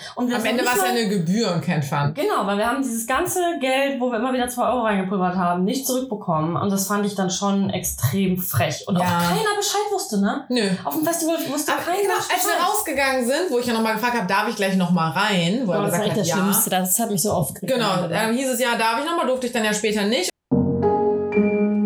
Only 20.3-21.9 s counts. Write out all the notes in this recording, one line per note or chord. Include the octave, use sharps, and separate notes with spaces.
F#1
G#4 G#5
G#3 G#4 D7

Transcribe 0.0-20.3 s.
Und Am Ende war es ja eine Gebühr und kein Pfand. Genau, weil wir haben dieses ganze Geld, wo wir immer wieder zwei Euro reingepulvert haben, nicht zurückbekommen. Und das fand ich dann schon extrem frech. Und Ja. auch keiner Bescheid wusste, ne? Nö. Auf dem Festival wusste Aber keiner genau, als wir Bescheid. rausgegangen sind, wo ich ja nochmal gefragt habe, darf ich gleich nochmal rein? Wo er das gesagt hat, das ja. Schlimmste. Das hat mich so aufgeregt. Genau, dann hieß es ja, darf ich nochmal, durfte ich dann ja später nicht.